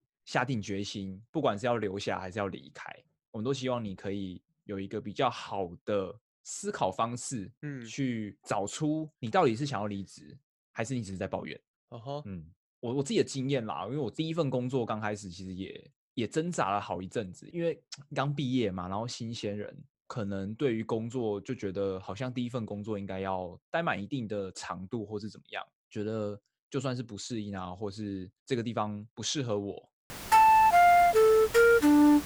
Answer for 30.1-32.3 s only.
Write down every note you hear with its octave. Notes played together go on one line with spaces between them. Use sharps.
A5
F5
A4
A#4
D4